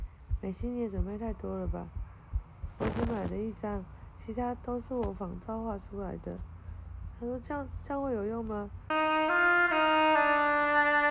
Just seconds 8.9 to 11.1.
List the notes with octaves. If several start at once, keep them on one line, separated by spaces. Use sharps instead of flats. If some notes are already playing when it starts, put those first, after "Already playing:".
Already playing: D#4
F4
F4
D#4
D4